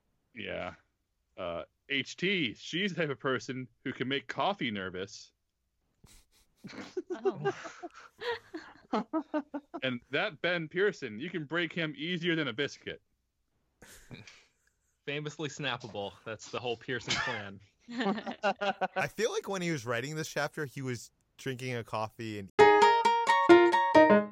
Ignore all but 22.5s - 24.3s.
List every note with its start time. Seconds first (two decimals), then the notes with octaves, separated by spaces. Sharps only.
22.59 D#4 G#4
22.82 A#4 D#5
23.05 A#4
23.27 C#5 A#5 C#6
23.49 F4 A#4
23.72 C#5 A#5 C#6
23.94 D#4 A#4
24.10 G#3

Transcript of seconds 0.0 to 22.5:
Yeah. Uh, HT, she's the type of person who can make coffee nervous. Oh. And that Ben Pearson, you can break him easier than a biscuit. Famously snappable. That's the whole Pearson plan. I feel like when he was writing this chapter, he was drinking a coffee and